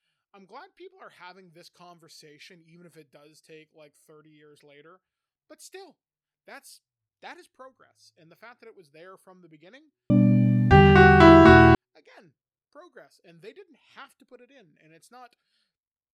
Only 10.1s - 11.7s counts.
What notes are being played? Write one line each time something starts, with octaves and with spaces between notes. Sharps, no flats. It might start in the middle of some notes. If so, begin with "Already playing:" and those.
Already playing: B2 G3 B3 D4 D5
E2 D3 G3 G4
F#4
E4
E2 B2 A3 F#4